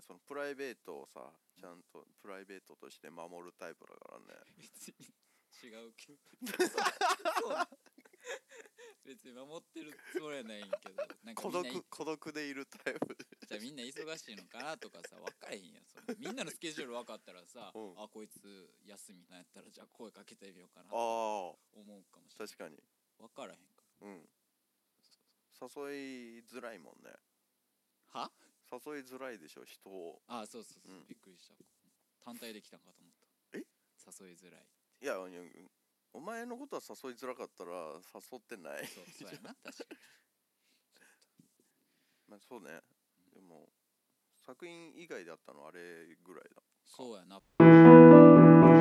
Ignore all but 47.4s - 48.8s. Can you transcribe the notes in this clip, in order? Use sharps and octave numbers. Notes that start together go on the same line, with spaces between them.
E3
B3
D4
E3
E3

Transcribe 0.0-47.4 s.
そのプライベートをさちゃんとプライベートとして守るタイプだからね。別に違うけど。そう別に守ってるつもりはないんけどなんか孤独孤独でいるタイプ。じゃあみんな忙しいのかなとかさ分かれへんやんその。みんなのスケジュール分かったらさ、うん。あこいつ休みなんやったらじゃあ声かけてみようかなあとあ思うかもしれない。確かに。分からへんかうん。誘いづらいもんね。らは？誘いづらいでしょ人を。あそうそうそう、うん。びっくりした。単体できたんかと思った。え？誘いづらいいやいやお前のことは誘いづらかったら誘ってない。そうそうやな。確かに。まあそうね。でも作品以外であったのあれぐらいだそうやな。